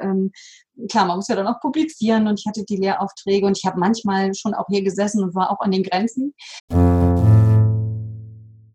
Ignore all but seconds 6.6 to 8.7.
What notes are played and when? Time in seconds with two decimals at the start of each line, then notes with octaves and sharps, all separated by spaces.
6.73 F2
7.19 A2